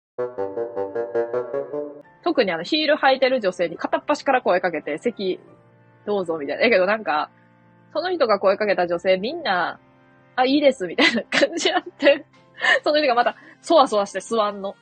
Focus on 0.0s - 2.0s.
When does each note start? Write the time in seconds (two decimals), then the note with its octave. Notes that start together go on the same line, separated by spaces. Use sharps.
0.18 B2
0.38 G2
0.57 A#2
0.76 G2
0.95 A#2
1.15 A#2
1.33 B2
1.53 C#3
1.72 D3